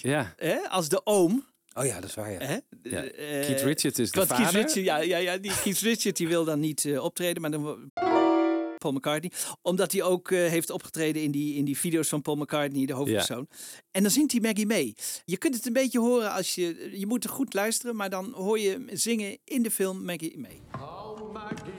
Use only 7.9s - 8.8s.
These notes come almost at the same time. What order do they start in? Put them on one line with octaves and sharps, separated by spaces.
F5 F#4 E4 A#4 D5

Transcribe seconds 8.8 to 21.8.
Paul McCartney. Omdat hij ook eh, heeft opgetreden in die, in die video's van Paul McCartney, de hoofdpersoon. En dan zingt hij Maggie mee. Je kunt het een beetje horen als je... Je moet er goed luisteren, maar dan hoor je hem zingen in de film Maggie mee. Oh, Maggie,